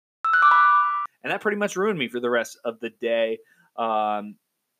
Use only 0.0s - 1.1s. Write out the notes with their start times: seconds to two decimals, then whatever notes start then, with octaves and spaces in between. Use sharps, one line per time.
0.25 E6
0.33 F#6
0.42 D6
0.51 B5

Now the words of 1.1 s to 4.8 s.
and that pretty much ruined me for the rest of the day. Um,